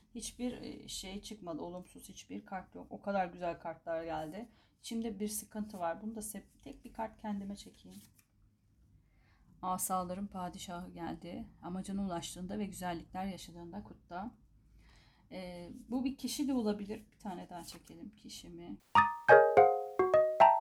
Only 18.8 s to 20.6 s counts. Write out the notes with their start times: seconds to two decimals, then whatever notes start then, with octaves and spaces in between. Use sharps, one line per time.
18.95 A#5 D6 D#6 A6
19.29 G#4 A#4 C#5 D#5 G#5 G6
19.57 G#4 C5 F5 F#5
19.99 F#4
20.14 D#5
20.40 E5 G5 A5 A#5